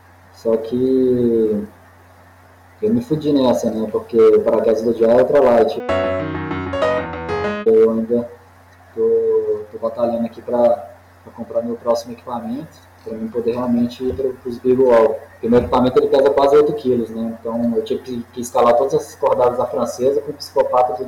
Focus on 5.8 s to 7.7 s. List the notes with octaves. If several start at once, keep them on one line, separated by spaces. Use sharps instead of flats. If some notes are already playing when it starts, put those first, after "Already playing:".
Already playing: B3
F#2 C#5 E5
F#2
D#3
F#2
F#2
F#2
C#5
F#1 B4 D#5
E2
E2
F#1 G#4
G#3